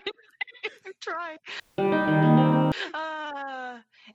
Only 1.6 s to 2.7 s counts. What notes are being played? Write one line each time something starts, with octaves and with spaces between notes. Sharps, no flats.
G3
D#4
D#3
A#3
C4
C4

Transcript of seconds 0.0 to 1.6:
I'm trying.